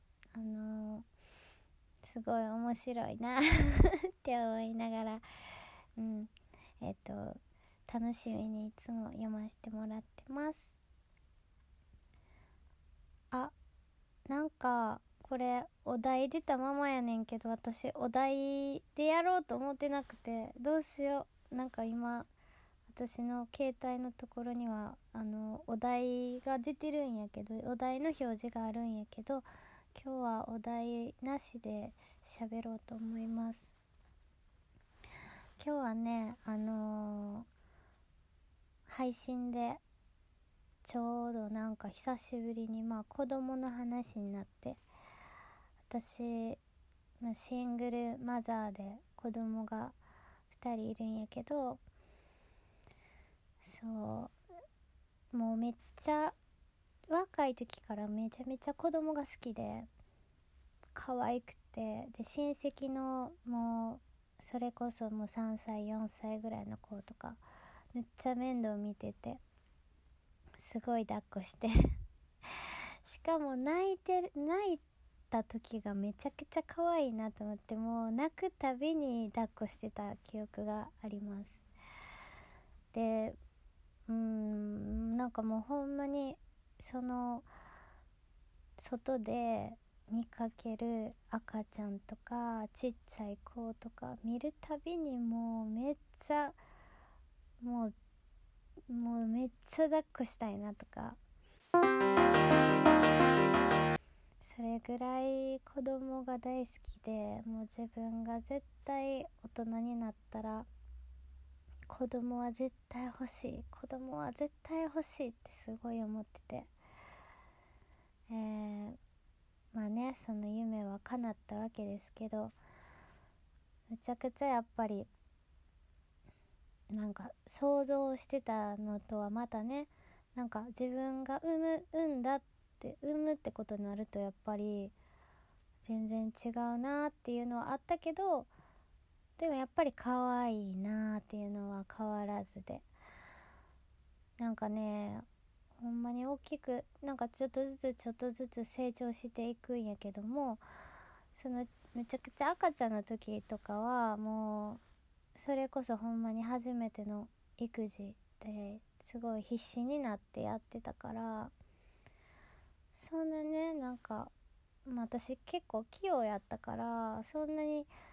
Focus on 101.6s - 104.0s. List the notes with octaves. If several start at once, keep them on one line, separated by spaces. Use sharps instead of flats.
F4
C4 G4
G3
D#2 F4
D#3
C4 D#4
G3
D#2 D#4
D#3
C4 F4
G3
D#2
D#3